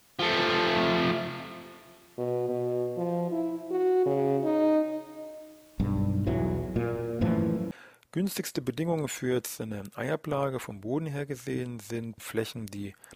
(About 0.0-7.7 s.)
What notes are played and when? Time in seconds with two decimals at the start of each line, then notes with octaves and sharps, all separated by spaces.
0.20 F3 A3
2.18 B2
2.49 B2
2.97 F3
3.31 E4
3.71 F#4
4.06 C#3
4.43 D#4
5.80 B1 G2
6.27 B1 E2 E3 F#3
6.76 A#2
7.21 F#2 A2 E3 F3